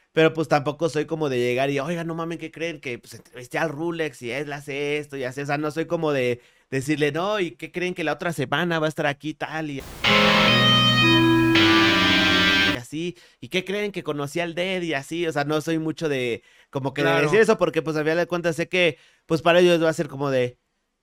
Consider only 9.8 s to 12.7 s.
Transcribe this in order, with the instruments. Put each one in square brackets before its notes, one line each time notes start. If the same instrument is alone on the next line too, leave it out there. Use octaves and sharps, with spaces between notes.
[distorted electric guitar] A#2 E3 [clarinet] G#3 [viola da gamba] G#4 C5 C#5
[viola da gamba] B2 F#3 [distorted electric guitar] D#5
[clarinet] E4
[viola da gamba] G#2 [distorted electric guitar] G3 D4
[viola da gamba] F#2 D#4